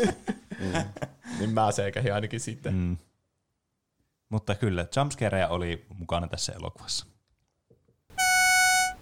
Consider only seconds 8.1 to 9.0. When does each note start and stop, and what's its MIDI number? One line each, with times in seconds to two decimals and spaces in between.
8.19 8.87 78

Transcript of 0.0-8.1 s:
niin mä seikähin ainakin sitten. Mm. Mm. Mutta kyllä, jumpscareja oli mukana tässä elokuvassa.